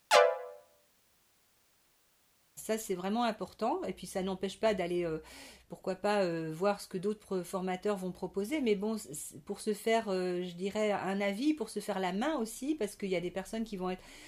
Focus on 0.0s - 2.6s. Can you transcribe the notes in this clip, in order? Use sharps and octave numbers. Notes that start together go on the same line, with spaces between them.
B4 C5 D5 E5 F5 G#5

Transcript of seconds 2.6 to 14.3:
Ça, c'est vraiment important. Et puis, ça n'empêche pas d'aller, euh, pourquoi pas, euh, voir ce que d'autres formateurs vont proposer. Mais bon, pour se faire, je dirais, un avis, pour se faire la main aussi, parce qu'il y a des personnes qui vont être